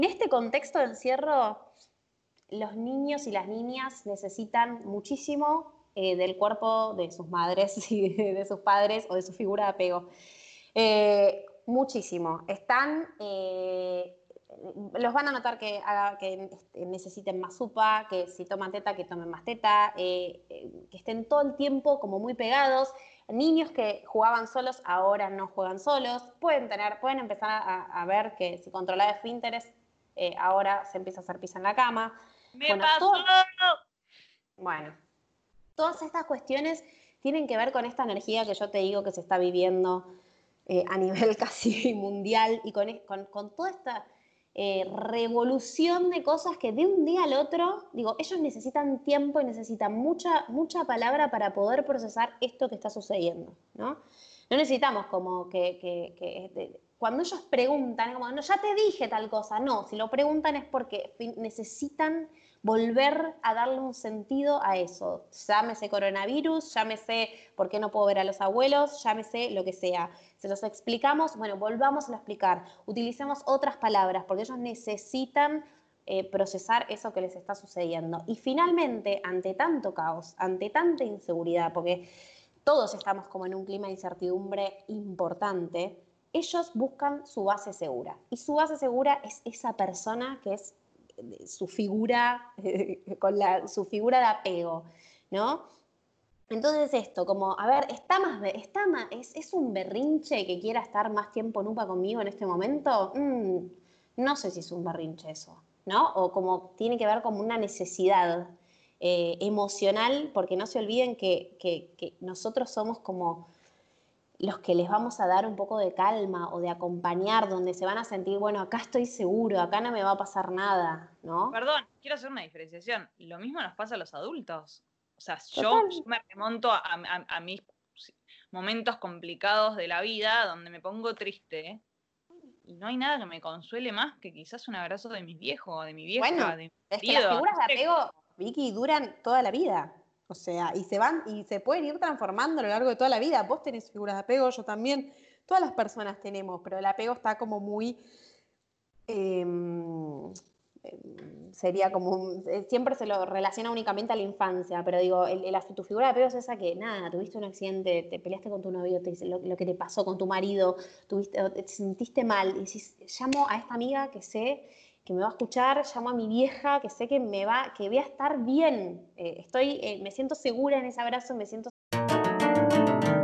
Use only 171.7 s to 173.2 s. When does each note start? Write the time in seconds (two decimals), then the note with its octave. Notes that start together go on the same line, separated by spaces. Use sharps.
171.93 A#2
172.08 A3 D#4 F#4
172.24 F#3
172.40 A#3 D4 F#4
172.55 A2
172.70 A3 D#4 F#4
172.87 C3
173.02 D#3 G3